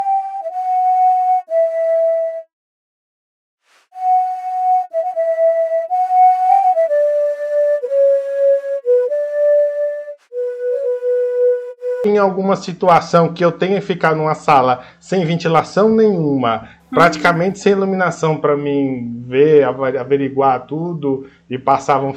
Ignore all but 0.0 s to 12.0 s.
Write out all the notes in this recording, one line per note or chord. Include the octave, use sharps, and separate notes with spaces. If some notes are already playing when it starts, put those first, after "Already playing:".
Already playing: G5
E5
F#5
E5
F#5
E5
F#5
E5
F#5
G5
F#5
E5
D5
B4
C#5
B4
D5
B4
C#5
B4
B4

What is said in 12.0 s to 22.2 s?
em alguma situação que eu tenho que ficar numa sala sem ventilação nenhuma, praticamente sem iluminação para mim ver, averiguar tudo e passar, vamos